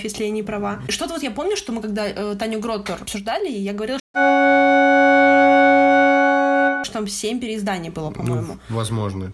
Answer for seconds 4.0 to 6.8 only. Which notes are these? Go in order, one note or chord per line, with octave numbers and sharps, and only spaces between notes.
C#4 F#5